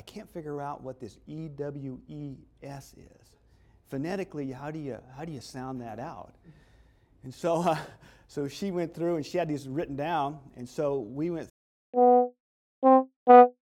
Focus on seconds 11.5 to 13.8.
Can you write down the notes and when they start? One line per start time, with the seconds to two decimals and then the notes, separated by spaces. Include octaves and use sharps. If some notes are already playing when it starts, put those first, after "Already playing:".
11.96 B3
12.84 C4
13.28 B3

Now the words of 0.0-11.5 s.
can't figure out what this E W E S is. Phonetically, how do you, how do you sound that out? And so, uh, so she went through and she had these written down. And so we went